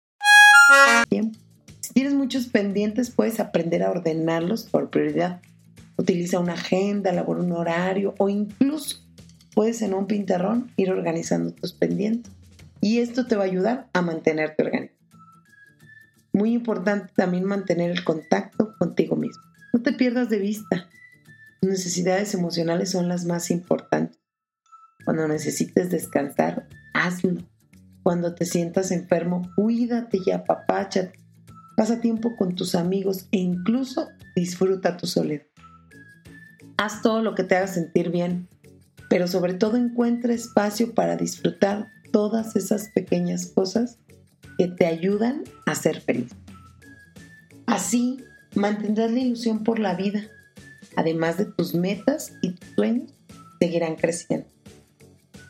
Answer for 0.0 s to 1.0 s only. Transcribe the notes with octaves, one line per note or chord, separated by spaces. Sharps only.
G#5
F6
C#4
A#3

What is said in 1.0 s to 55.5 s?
tiempo. Si tienes muchos pendientes, puedes aprender a ordenarlos por prioridad. Utiliza una agenda, elabora un horario o incluso puedes en un pintarrón ir organizando tus pendientes. Y esto te va a ayudar a mantenerte organizado. Muy importante también mantener el contacto contigo mismo. No te pierdas de vista. Necesidades emocionales son las más importantes. Cuando necesites descansar, hazlo. Cuando te sientas enfermo, cuídate y apapáchate. Pasa tiempo con tus amigos e incluso disfruta tu soledad. Haz todo lo que te haga sentir bien, pero sobre todo encuentra espacio para disfrutar todas esas pequeñas cosas que te ayudan a ser feliz. Así mantendrás la ilusión por la vida, además de tus metas y tus sueños seguirán creciendo.